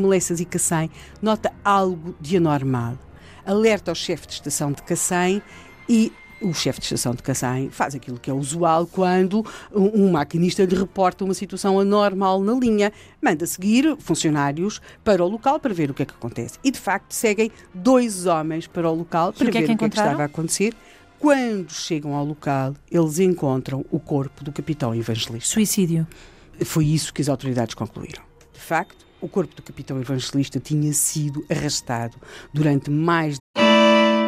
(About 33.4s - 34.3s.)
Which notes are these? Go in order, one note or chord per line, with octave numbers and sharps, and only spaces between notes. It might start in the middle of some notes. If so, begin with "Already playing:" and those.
A3 E4 D5